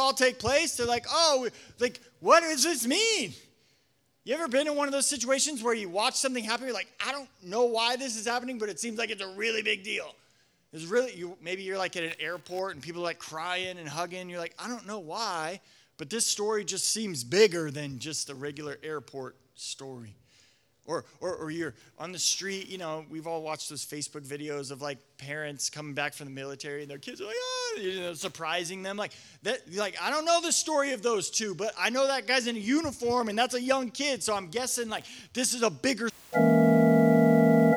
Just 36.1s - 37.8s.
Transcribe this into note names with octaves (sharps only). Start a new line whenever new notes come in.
E3 G#3 A#3 C#4 A#4 E5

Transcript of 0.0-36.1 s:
all take place, they're like, oh, like, what does this mean? You ever been in one of those situations where you watch something happen, you're like, I don't know why this is happening, but it seems like it's a really big deal. It's really, you, maybe you're like at an airport and people are like crying and hugging. You're like, I don't know why, but this story just seems bigger than just a regular airport story. Or, or, or you're on the street, you know, we've all watched those Facebook videos of like parents coming back from the military and their kids are like, oh, you know, surprising them. Like that, like I don't know the story of those two, but I know that guy's in a uniform and that's a young kid. So I'm guessing like this is a bigger